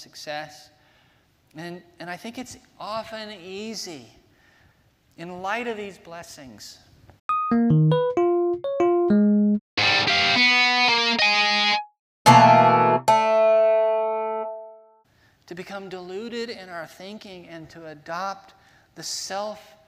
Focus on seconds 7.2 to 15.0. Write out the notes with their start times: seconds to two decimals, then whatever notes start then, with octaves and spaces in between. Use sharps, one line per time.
7.29 D#6
7.52 A#3
7.70 D#3
7.92 B4
8.17 F4
8.64 C#5
8.80 F4
9.10 G#3
9.78 G#2 G3
10.08 G4 F5
10.36 B3
10.88 A#3
11.19 D#5 G#5
12.26 B2 E3 A3 A#3
13.08 A3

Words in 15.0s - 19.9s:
to become deluded in our thinking and to adopt the self